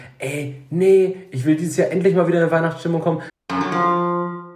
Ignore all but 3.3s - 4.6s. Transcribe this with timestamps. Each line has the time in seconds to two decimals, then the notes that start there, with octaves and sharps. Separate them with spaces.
3.49 F#2
3.61 F#3
3.72 F3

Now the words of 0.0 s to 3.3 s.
ey, nee, ich will dieses Jahr endlich mal wieder in Weihnachtsstimmung kommen.